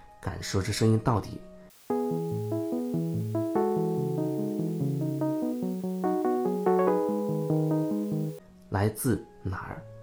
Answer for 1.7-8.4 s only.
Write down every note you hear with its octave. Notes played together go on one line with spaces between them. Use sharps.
B3 G#4
E3
A2
E4
B3
E3
A2
E4
G#3 F#4 A4
E3
C#3
D#4
G#3
E3
C#3
D#4
D#4
B3
F#3
F#3
D#4 F#4
B3 F#4
F#3 G#4
F#3 F#4 A4
C#5
D#4 G#4 B4
G#3
D#3
D#3
D#4
G#3
D#3